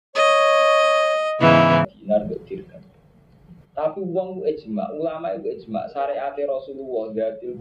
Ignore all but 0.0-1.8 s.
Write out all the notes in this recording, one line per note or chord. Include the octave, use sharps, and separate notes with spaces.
C#5 D#5
G#2 C#3 E3 B3 E4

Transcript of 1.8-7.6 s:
dinar dirham. Tapi uang itu ijma, ulama itu ijma. Syariat Rasulullah datil